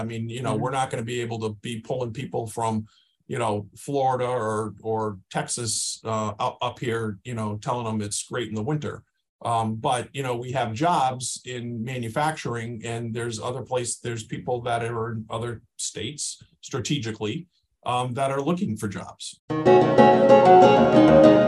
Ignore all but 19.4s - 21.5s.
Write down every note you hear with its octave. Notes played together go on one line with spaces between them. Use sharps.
D#3
A3 C#4 F#4
D#3
A3 C#4 F#4
F#3
A3 C#4 G#4 C#5
F#3
A3 C#4 G#4 C#5
D#2
D#3 G#3 D#4
D#2
D#3 G#3 D#4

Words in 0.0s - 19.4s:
I mean, you know, mm-hmm. we're not going to be able to be pulling people from you know Florida or or Texas uh, up, up here, you know, telling them it's great in the winter. Um, but you know, we have jobs in manufacturing, and there's other place. There's people that are in other states strategically um, that are looking for jobs.